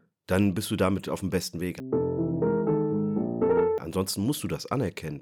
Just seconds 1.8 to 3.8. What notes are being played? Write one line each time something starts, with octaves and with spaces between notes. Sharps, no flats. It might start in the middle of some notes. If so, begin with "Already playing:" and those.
Already playing: C3
F1 A4
E3
G#3 A#4
D#3 A4
G#2
A#1
F2 A4
A#4
A4